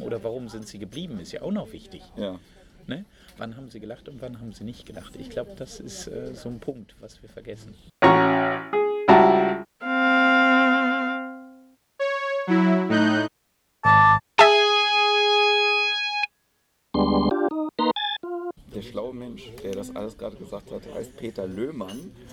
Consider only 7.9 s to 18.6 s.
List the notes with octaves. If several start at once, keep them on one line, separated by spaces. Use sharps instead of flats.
A1 C#4 F#4 A#5 C#6
G#4
C#2 G3 E4 F#4 A5 A#5
C4 F5
C#5
F#3 E4
A2 D#4 F#6 G6
G#1 A5 D6
G#4 E5 G#5 A5
D2 G3 G#3 B3 D4 C6
D4 F4 G4
D#4
A#3 D#4 B4 A#5 C6
G#5 A6
F4